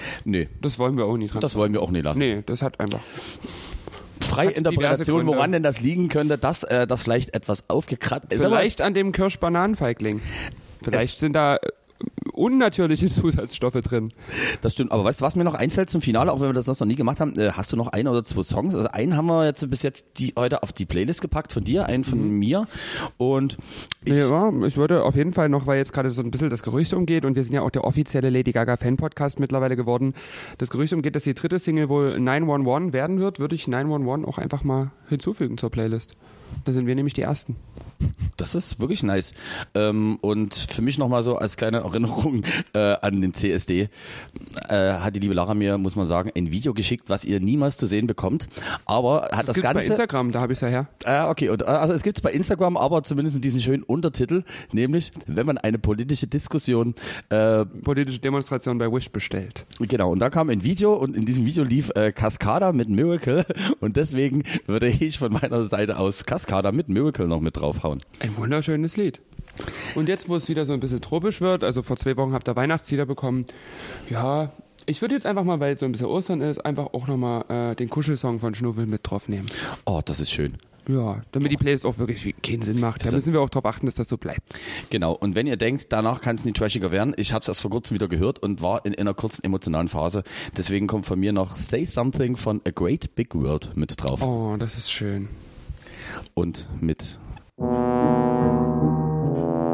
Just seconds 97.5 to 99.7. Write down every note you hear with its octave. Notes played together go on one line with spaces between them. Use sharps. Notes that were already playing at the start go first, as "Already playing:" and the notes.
D#2 B2
D#3 A#3 D#4
D#2
D#3 A#3 D#4
E2 C#3